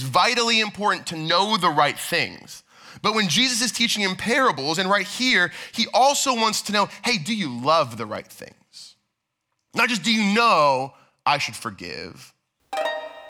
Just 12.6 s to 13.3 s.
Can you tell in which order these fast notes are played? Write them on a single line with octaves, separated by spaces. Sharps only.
G5 D#5 E5 A#5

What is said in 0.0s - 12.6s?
vitally important to know the right things. But when Jesus is teaching in parables, and right here, he also wants to know hey, do you love the right things? Not just do you know I should forgive,